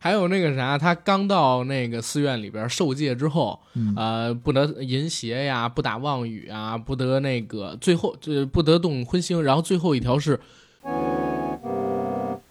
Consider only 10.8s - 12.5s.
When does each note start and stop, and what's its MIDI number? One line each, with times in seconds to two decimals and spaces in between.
10.85 11.53 38
10.85 11.53 52
10.85 11.53 59
10.85 11.53 61
10.85 11.53 73
10.85 11.53 80
11.62 12.33 43
11.62 12.33 48
11.62 12.33 58
11.62 12.33 59